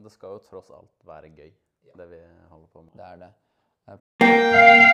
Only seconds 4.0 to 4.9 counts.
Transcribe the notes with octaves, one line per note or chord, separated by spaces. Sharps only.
A#3 G5
F5